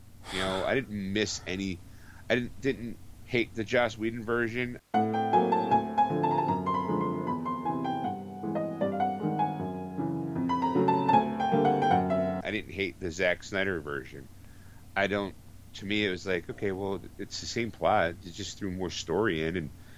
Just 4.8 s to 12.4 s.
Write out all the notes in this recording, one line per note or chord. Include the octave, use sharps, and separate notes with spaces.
A2 F#5
G5
F#3 A#3 G#5
A5
D2 G#5
G#5
D3 F3
A5
A#5
A5
F#2 A#5
C6
B5
D3 F3 G#3
C6
E2 B5
C6
C3 E3 G#5
G5
G2 F#5
E3 G#3
D#5
G2 D5
F5
F#5
D#3 G#3
G#5
F#2
C#3 E3
F2
B5
A#5
C#3 F#3 A3
A5
A5
D2 G#5
G5
D3 G3 A#3
F#5
G5
F#2 F#5
E5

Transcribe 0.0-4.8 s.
You know, I didn't miss any. I didn't didn't hate the Joss Whedon version.